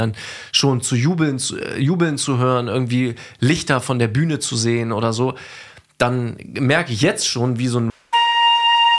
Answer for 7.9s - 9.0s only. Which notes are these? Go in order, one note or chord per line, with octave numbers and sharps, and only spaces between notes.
A#5